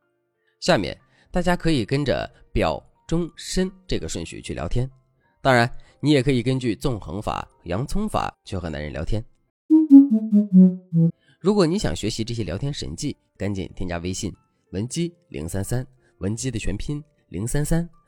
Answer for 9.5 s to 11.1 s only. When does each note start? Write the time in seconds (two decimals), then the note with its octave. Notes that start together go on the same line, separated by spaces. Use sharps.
9.70 D#4
9.90 C#4
10.10 A3
10.32 G#3
10.52 F#3
10.93 E3